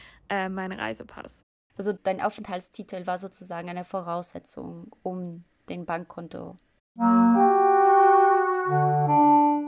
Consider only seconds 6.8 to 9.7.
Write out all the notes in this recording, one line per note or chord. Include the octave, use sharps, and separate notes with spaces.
F#3 A#3
F#4 G4
D3
D4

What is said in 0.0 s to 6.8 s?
äh, mein Reisepass. Also dein Aufenthaltstitel war sozusagen eine Voraussetzung, um den Bankkonto